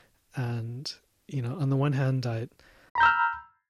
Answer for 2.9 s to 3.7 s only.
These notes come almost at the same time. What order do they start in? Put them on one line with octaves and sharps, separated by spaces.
B5 A#5 G6 E6 F6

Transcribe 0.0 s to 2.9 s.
and you know, on the one hand, I,